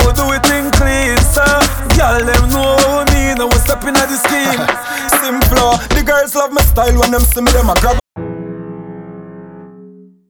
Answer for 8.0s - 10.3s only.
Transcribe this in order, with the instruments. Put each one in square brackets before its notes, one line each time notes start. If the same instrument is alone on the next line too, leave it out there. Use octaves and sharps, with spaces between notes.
[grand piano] A#1 E3 [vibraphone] F#3 C4 G#4